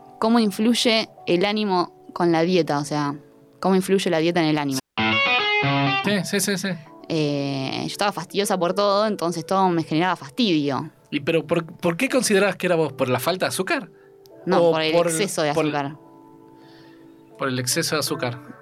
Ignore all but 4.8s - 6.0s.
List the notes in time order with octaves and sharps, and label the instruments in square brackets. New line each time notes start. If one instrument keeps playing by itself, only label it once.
[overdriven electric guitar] A2
C#5
B3
G#4
C#3
G4